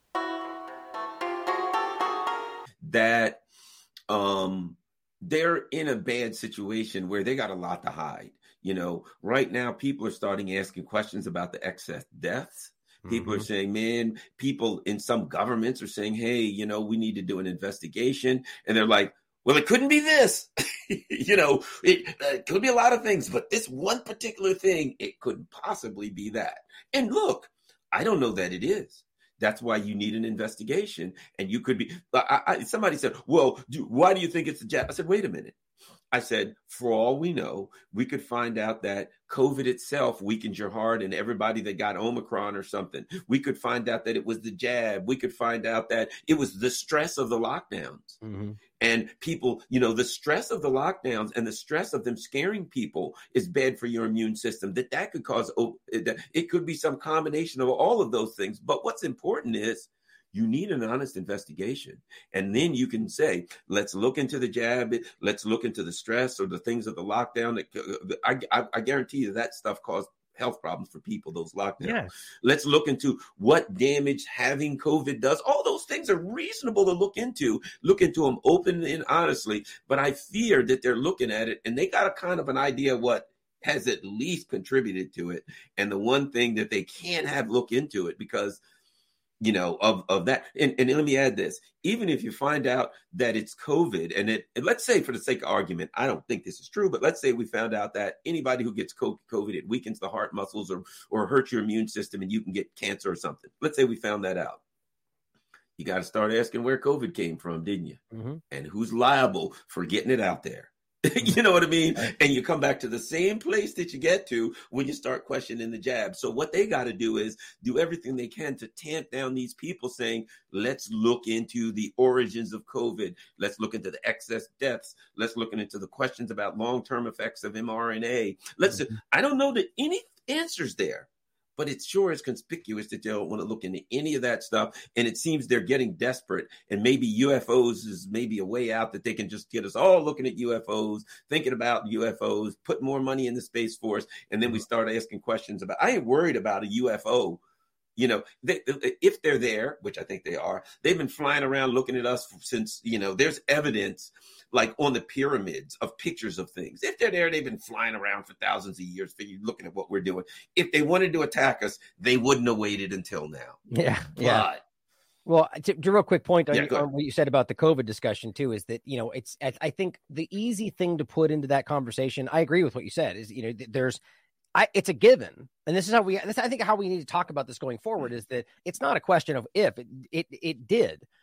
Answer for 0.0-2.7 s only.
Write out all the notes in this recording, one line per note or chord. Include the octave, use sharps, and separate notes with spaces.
C#3 E4 F#4
E3 G#3
C3
E3 A3
C3 F4 G4
F3 G#3 F#4 G#4
B2 G4 A4
G3 A#3 F#4 G#4
D3 G#4 A#4